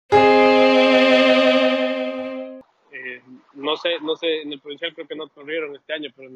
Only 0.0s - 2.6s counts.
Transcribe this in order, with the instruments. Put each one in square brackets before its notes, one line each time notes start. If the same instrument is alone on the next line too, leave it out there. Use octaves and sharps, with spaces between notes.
[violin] C4 [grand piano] G#4 [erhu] D#5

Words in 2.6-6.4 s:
Eh, no sé, no sé, en el provincial creo que no corrieron este año, pero en